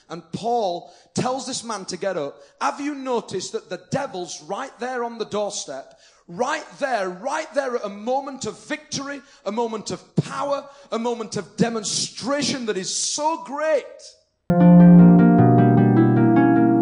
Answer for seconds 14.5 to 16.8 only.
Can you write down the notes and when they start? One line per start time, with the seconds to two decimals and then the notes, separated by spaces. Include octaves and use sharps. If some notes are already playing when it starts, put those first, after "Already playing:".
Already playing: F3
14.60 D4
14.80 G4
14.99 A#3
15.19 A#3
15.38 B2
15.58 G3
15.77 G3
15.96 E4
16.16 A#3
16.36 C#4
16.56 A#3